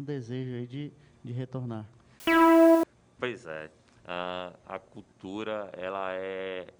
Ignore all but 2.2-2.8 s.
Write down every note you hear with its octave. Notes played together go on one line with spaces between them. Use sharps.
E4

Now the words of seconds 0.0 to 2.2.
um desejo aí de, de retornar.